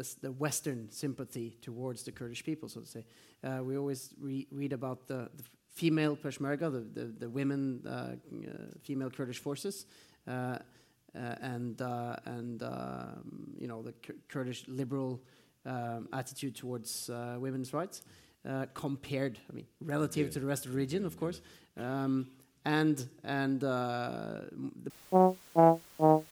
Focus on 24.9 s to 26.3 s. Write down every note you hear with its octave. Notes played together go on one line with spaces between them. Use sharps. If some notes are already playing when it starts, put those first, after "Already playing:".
F#3
E3
D#3